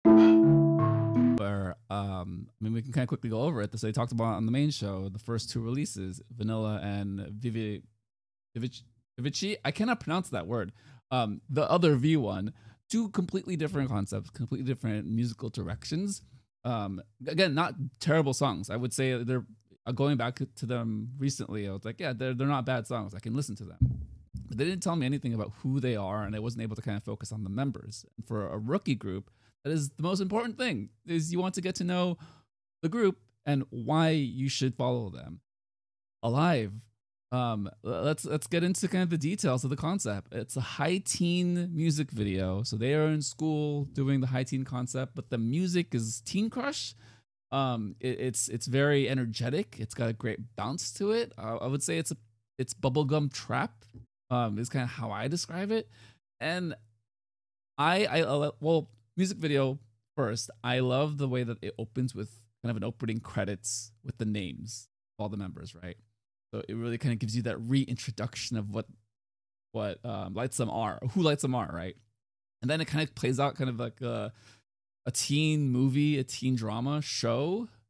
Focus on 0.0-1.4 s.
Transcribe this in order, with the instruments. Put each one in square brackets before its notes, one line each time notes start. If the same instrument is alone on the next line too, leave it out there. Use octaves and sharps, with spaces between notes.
[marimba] A3 [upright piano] E4
[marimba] D3
A2
B3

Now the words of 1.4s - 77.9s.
Where um, I mean, we can kind of quickly go over it. So they talked about on the main show the first two releases, Vanilla and Vivi, Vivici. Vivici. I cannot pronounce that word. Um, the other V one, two completely different concepts, completely different musical directions. Um, again, not terrible songs. I would say they're uh, going back to them recently. I was like, yeah, they're they're not bad songs. I can listen to them. But they didn't tell me anything about who they are, and I wasn't able to kind of focus on the members. And for a rookie group, that is the most important thing is you want to get to know the group and why you should follow them. Alive. Um, let's let's get into kind of the details of the concept. It's a high teen music video, so they are in school doing the high teen concept, but the music is Teen Crush. Um, it, it's it's very energetic. It's got a great bounce to it. Uh, I would say it's a it's bubblegum trap. Um, is kind of how I describe it, and I I well music video first. I love the way that it opens with kind of an opening credits with the names of all the members, right? So it really kind of gives you that reintroduction of what what um, Lightsum are, who Lightsum are, right? And then it kind of plays out kind of like a, a teen movie, a teen drama show